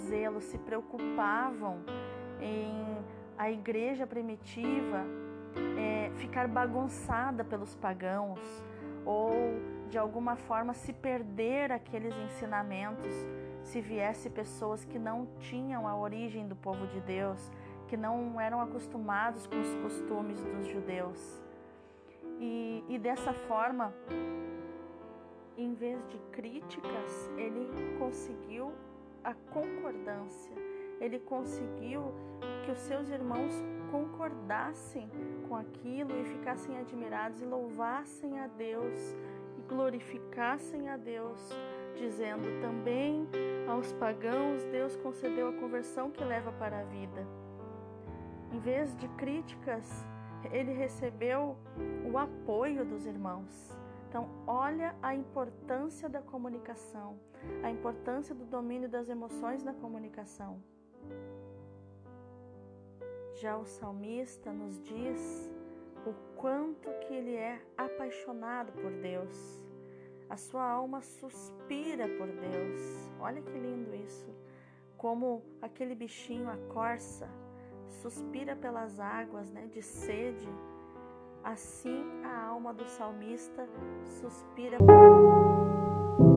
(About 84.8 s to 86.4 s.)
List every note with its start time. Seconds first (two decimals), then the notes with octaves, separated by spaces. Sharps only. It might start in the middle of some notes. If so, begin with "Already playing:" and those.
Already playing: G2 E3 G3
84.88 G#4 G#5
86.19 C3 E3